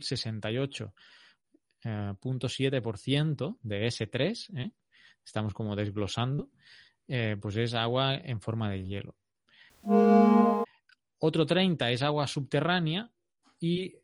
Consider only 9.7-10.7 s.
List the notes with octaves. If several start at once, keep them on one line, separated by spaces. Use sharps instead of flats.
G#3 A#3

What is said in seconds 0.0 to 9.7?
68 0.7% de S3, ¿eh? estamos como desglosando, eh, pues es agua en forma de hielo.